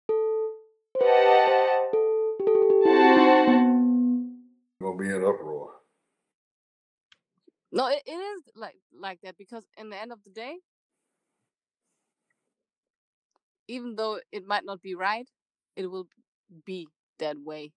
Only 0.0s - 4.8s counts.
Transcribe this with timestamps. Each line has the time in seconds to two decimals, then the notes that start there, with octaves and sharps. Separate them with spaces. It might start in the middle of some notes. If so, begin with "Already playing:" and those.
0.09 A4
0.95 C5
1.01 G4 B4 D#5 F#5 A5
1.47 C5
1.93 A4
2.40 G4
2.47 A4
2.55 G4
2.62 A4
2.70 G4
2.85 C4 E4 F#4 C5 F#5 A5
3.17 D#4
3.47 B3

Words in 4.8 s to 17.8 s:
gonna be in uproar. no it, it is like like that because in the end of the day even though it might not be right it will be that way